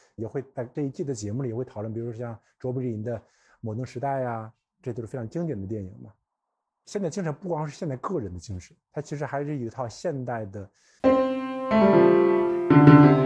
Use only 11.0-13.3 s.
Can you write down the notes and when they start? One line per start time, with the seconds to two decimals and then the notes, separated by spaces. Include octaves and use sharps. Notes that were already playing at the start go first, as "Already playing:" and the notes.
11.04 C4
11.71 A3
11.81 G3
11.93 F3
12.70 D3
12.87 D3
13.03 C3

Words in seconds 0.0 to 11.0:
也会在这一季的节目里也会讨论，比如说像卓别林的《摩登时代》呀，这都是非常经典的电影嘛。现代精神不光是现代个人的精神，它其实还是一套现代的